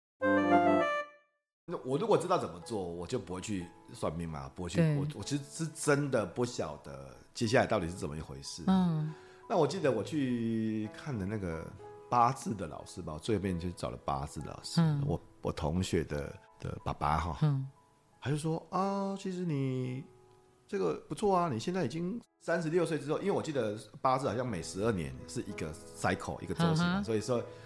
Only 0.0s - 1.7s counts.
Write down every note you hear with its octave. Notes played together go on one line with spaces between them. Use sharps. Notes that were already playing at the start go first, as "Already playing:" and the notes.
G2 C5
F3 D5
F5
G2
E5
D5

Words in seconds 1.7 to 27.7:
我如果知道怎么做，我就不会去算命嘛，不会去。我我其实是真的不晓得接下来到底是怎么一回事。嗯，那我记得我去看的那个八字的老师吧，我最后面就找了八字的老师，嗯、我我同学的的爸爸哈，嗯，他就说啊，其实你 这个不错啊，你现在已经三十六岁之后，因为我记得八字好像每十二年是一个 cycle 一个周期嘛，嗯、所以说。